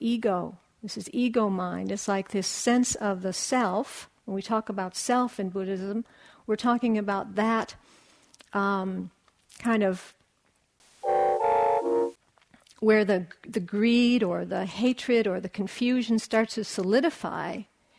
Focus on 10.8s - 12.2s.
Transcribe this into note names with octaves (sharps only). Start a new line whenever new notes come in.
F#4 A4 B4 C5 D5 G5
A4 A#4 C#5 F5 G#5 A5
C#4 E4 F4 A#4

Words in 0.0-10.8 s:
ego. This is ego mind. It's like this sense of the self. When we talk about self in Buddhism, we're talking about that um, kind of